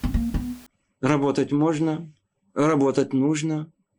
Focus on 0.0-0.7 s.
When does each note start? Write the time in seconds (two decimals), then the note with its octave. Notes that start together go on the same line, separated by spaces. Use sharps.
0.04 B3
0.14 A#3
0.34 B3